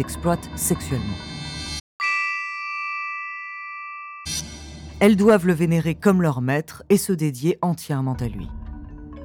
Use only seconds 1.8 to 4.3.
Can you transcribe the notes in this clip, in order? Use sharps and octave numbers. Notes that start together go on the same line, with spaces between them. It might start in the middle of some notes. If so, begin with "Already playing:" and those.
D6 B6 D7 E7